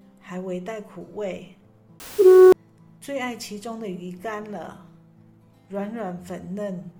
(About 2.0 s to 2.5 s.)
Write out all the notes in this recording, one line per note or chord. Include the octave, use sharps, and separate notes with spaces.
G#4
F#4